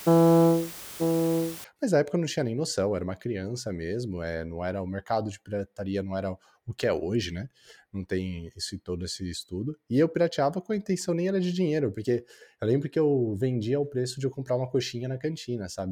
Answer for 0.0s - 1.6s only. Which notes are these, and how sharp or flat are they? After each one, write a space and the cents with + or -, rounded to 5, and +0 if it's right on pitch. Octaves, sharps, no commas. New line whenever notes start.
E3 +15
E3 +0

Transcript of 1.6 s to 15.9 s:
Mas na época eu não tinha nem noção, era uma criança mesmo, é, não era o mercado de pirataria, não era o que é hoje, né? Não tem esse, todo esse estudo. E eu pirateava com a intenção nem era de dinheiro, porque eu lembro que eu vendia o preço de eu comprar uma coxinha na cantina, sabe?